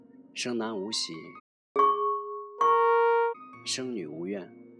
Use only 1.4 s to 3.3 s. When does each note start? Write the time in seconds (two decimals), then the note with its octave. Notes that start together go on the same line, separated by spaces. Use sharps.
1.76 G#4 C#6
2.61 A#4 C#6